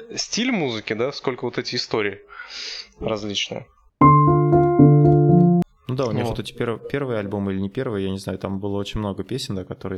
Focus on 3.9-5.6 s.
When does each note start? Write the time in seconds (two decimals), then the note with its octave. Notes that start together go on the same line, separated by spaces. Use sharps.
4.01 D3 C6
4.27 F4
4.52 F4
4.79 D3
5.04 F4
5.29 F3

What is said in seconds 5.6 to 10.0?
Ну да, у них вот, вот эти перв... первые альбомы или не первые, я не знаю, там было очень много песен, да, которые